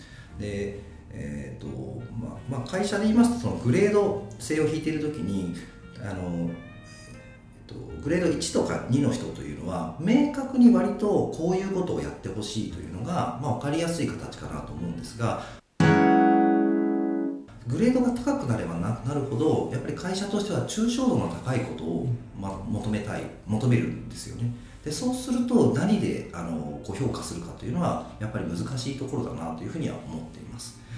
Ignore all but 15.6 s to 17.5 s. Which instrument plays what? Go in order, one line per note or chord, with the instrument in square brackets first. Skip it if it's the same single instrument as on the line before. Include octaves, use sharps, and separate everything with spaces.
[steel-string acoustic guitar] F#3 G#3 C#4 E4 B4 F#5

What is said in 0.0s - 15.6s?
でえーとまあまあ、会社で言いますとそのグレード制を引いている時にあの と、グレード1とか2の人というのは明確に割とこういうことをやってほしいというのが、まあ、分かりやすい形かなと思うんですが